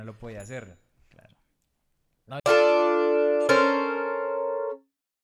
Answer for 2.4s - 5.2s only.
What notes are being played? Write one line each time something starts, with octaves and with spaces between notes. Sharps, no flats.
D4 F4 G4 A4
C#4 A4 A#4 C5